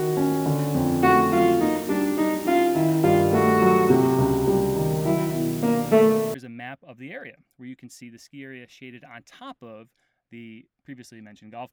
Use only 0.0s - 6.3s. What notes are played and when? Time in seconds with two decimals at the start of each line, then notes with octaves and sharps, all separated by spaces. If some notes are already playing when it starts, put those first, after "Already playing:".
Already playing: D#3 F#4
0.17 C#4
0.46 D3
0.74 F2
1.03 A3 F#4
1.32 F#3 F4
1.60 A#3 D#4
1.89 G3 D4
2.18 G3 D#4
2.46 C#4 F4
2.75 D#3 E4
3.03 G2 F4
3.33 A3 F#4
3.62 F#3
3.90 C3
4.19 C#2
4.47 G3
4.76 D#3
5.05 F#3 E4
5.34 B2
5.62 A#3 D4
5.91 A3 A#3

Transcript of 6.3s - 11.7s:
is a map of the area where you can see the ski area shaded on top of the previously mentioned golf